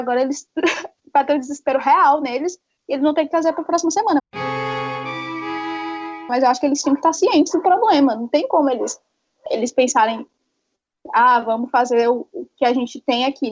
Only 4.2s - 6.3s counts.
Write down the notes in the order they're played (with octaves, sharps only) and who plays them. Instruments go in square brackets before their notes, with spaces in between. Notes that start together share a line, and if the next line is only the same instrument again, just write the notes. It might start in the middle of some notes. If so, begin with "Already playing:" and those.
[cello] C3 A4 [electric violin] G#4 C#6
[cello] E4 [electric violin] D6
[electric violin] G#4